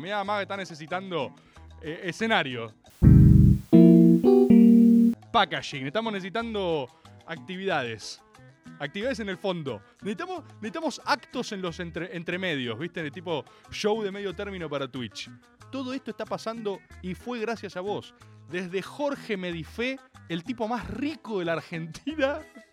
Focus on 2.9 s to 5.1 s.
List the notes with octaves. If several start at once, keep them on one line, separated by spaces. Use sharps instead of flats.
A1 D#2 A2 C3 D#3 G3
F3 A#3 E4
B3 F#4 G4
G3 A#3